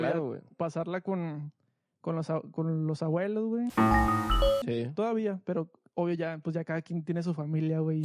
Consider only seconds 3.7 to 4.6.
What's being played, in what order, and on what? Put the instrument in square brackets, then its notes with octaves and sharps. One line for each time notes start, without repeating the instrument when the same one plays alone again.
[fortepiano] A2
[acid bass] B1 [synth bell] G#5 A#6
[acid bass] G#2 [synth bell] D#6
[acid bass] F1 [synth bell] E6 F#7
[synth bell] C#5